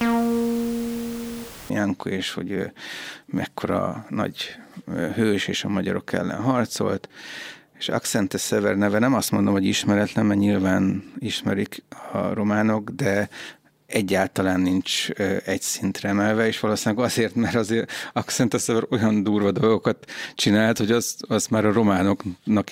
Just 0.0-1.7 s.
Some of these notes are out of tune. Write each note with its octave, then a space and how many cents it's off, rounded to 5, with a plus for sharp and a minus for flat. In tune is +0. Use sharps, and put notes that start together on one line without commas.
A#3 +5